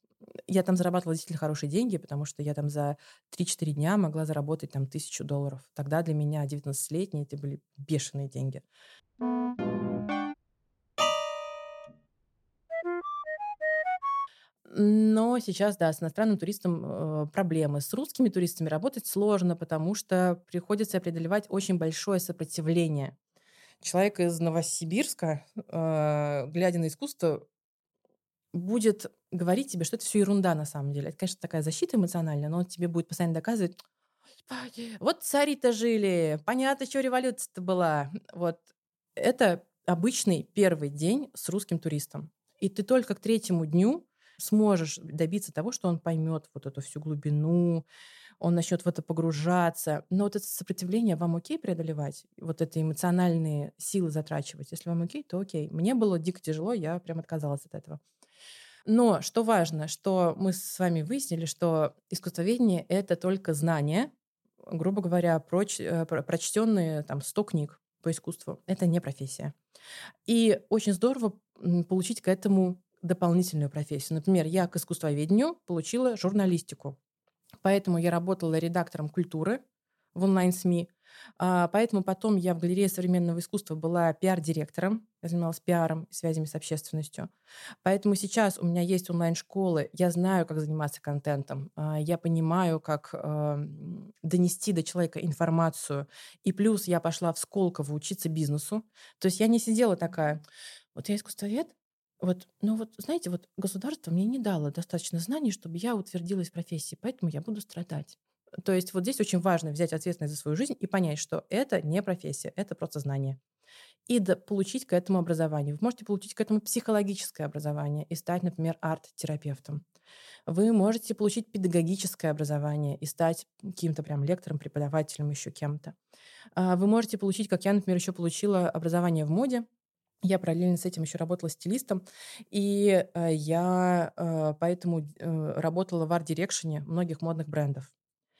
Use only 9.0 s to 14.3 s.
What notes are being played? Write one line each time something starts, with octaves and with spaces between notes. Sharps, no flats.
A3 B3
A#1 G2 B2 G#3 F4
D4 F#5 G5 C#6 D6
D5 D#5 A#5 B5
E5
F4
D6
D#5
G#5
D#5
F#5
C#6